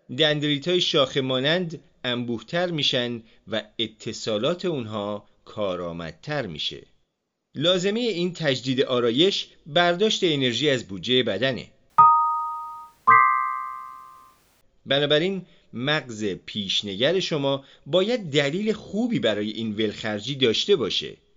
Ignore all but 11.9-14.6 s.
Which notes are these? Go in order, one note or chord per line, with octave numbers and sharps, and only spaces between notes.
A#5 D#6
C6 D6 D#6 G6 B6 C7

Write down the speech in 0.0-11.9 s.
دندریت های شاخه مانند انبوهتر میشن و اتصالات اونها کارآمدتر میشه. لازمه این تجدید آرایش برداشت انرژی از بودجه بدنه.